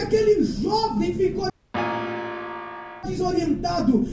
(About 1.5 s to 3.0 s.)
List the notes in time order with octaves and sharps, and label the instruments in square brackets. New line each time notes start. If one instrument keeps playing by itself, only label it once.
[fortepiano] A1 A#2 F4 G#5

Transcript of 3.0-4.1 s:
desorientado?